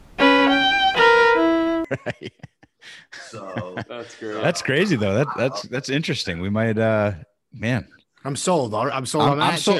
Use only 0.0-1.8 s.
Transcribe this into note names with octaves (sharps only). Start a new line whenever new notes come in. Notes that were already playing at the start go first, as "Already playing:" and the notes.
C#4 B4
G5
A#4 B4
E4